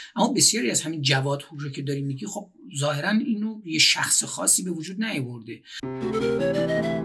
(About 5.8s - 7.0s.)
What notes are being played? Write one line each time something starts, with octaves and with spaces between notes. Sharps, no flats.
C3
D2 F#4
A4
C3 A#4
E3 C#5
E3 D5
D#5
D2
E5